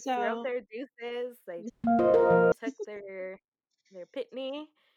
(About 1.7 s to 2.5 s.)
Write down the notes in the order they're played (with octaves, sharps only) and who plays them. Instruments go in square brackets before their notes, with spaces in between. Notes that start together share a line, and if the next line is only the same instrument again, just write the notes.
[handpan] A#3 [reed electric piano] F5
[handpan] F4 [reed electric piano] C5 D#5
[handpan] A#4
F3